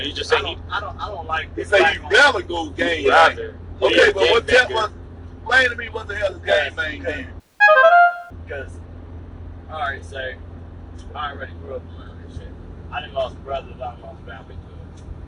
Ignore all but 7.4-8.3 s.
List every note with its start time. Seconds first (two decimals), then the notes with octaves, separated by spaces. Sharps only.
7.61 G#5
7.68 D#5
7.76 C5
7.83 E5
7.91 F5